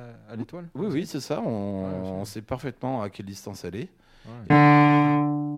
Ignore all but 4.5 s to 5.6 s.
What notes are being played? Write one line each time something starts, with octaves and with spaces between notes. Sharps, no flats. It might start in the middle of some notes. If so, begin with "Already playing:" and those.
Already playing: D3